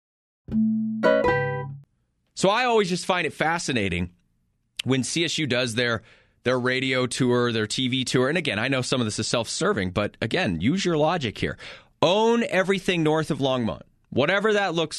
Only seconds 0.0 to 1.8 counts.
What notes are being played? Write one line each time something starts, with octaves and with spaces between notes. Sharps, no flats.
B2 A3
C#4 B4 D#5
G#1 C#3 G4 B4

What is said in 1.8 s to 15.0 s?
So I always just find it fascinating when CSU does their their radio tour, their TV tour, and again, I know some of this is self-serving, but again, use your logic here. Own everything north of Longmont. Whatever that looks